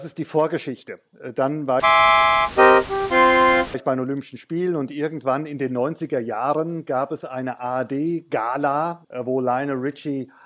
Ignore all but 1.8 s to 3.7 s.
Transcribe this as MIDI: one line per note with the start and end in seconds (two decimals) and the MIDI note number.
1.83 2.44 76
1.83 2.44 80
1.83 2.44 84
1.83 2.44 86
2.58 2.78 60
2.58 2.78 67
2.58 2.78 70
2.58 2.78 75
2.90 3.05 67
3.11 3.60 60
3.11 3.60 65
3.11 3.60 77
3.11 3.60 84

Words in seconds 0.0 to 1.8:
ist die Vorgeschichte. Dann war